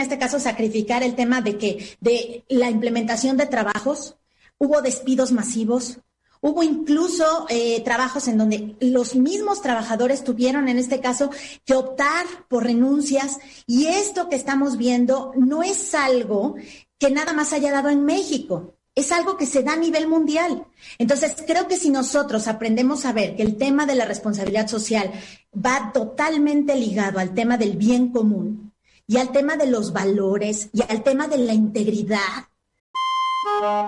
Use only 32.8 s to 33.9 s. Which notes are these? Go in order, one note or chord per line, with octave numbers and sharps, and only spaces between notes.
C6
G#4
G#3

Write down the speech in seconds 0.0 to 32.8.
este caso sacrificar el tema de que de la implementación de trabajos, hubo despidos masivos, hubo incluso eh, trabajos en donde los mismos trabajadores tuvieron en este caso que optar por renuncias y esto que estamos viendo no es algo que nada más haya dado en México es algo que se da a nivel mundial. Entonces, creo que si nosotros aprendemos a ver que el tema de la responsabilidad social va totalmente ligado al tema del bien común y al tema de los valores y al tema de la integridad